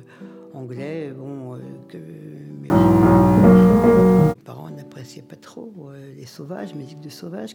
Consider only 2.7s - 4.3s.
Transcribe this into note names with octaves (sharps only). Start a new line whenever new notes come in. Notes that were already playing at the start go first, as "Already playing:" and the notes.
Already playing: B1 G#2 E3
B1
G#3
F#3 A#3
G#3
A#3
F#3
D#3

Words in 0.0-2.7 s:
anglais bon, que mes